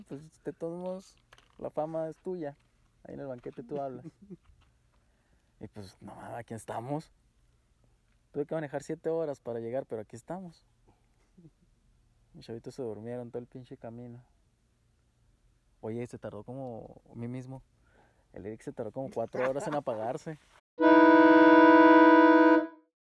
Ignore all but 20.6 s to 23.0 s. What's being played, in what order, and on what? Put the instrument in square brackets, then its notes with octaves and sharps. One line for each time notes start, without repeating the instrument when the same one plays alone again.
[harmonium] D#4 E4 B4